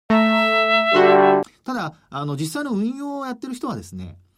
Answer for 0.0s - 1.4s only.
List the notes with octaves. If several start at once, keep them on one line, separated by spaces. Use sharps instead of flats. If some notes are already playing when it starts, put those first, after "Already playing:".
A3 E5 A#5
D3 G3 F#4 C6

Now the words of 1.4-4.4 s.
ただ、あの、実際の運用をやってる人はですね、